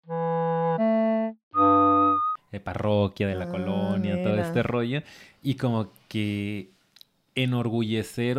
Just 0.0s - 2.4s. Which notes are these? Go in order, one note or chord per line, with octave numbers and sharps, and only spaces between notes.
E3
A3
G2 D#6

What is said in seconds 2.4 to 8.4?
eh, parroquia, de la Ah, colonia, todo este rollo. Y como que enorgullecer